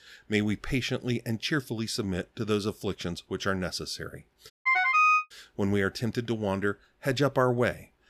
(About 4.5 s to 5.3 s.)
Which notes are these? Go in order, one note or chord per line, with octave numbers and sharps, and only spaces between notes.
C6
F#5
C6
D#6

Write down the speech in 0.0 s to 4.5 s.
May we patiently and cheerfully submit to those afflictions which are necessary.